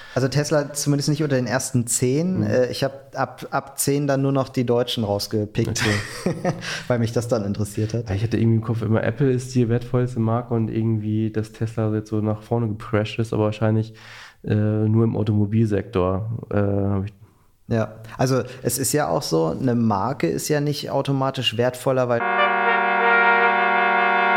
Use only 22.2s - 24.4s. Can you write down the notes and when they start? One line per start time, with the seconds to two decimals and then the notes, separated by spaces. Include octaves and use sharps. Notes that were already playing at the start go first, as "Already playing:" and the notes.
Already playing: G3 A#3 F#4
22.36 D5
22.66 A#4
22.95 A#4